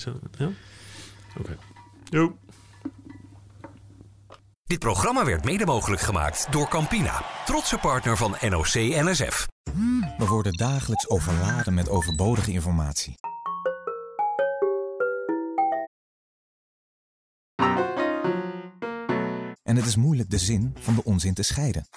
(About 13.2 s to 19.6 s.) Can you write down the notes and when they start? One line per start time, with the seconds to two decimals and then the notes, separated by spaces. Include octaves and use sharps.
13.24 A#5
13.46 C#6
13.66 C5
13.87 A#4
14.19 G#5
14.39 C#5
14.62 G4
15.00 B4
15.29 E4
15.58 G5
15.72 E5
17.59 F#2 B2 G4 A#5 E6
17.75 F4 F#4 C5
17.97 C#4 D#4 F4 D#5
18.24 F3 F#3
18.82 A#3
19.09 B2 F#3 A3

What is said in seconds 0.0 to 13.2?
Zo? Oké. Jo. Dit programma werd mede mogelijk gemaakt door Campina, trotse partner van NOC NSF. We worden dagelijks overladen met overbodige informatie.